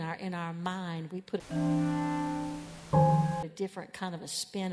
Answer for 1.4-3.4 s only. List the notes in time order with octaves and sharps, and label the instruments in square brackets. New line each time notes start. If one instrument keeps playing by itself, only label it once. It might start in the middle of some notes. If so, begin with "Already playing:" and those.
[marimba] E3 [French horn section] C4 D4
[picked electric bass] D#3 F3 [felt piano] C5 G#5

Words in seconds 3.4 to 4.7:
a different kind of a spin